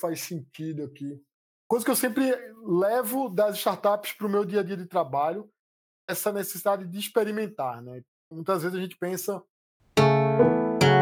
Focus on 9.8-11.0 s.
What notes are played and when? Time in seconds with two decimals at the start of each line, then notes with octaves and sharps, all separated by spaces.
9.97 C#3 A3
10.39 E3 B3
10.81 C#3 F#3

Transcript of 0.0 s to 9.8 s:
faz sentido aqui, coisa que eu sempre levo das startups para o meu dia a dia de trabalho, essa necessidade de experimentar, né? Muitas vezes a gente pensa